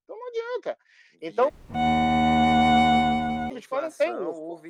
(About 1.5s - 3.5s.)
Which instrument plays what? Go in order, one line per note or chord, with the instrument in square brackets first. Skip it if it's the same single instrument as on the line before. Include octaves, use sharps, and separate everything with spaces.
[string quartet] D#2 F#5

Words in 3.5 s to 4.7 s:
o Bitcoin não tem. Houve